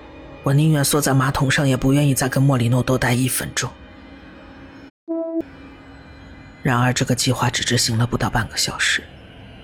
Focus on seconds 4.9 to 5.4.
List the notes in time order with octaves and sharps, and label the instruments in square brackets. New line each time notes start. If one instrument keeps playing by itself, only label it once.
[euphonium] E4